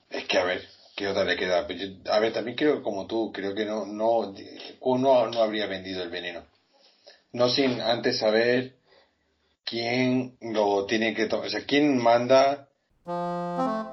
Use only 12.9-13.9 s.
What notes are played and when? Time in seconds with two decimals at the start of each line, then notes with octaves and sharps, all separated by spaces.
13.07 F3
13.58 C4
13.65 A3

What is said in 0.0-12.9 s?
Es que a ver, ¿qué otra le queda? Pues a ver, también creo como tú, creo que no, no, uno no habría vendido el veneno. No sin antes saber quién lo tiene que tomar, o sea, quién manda,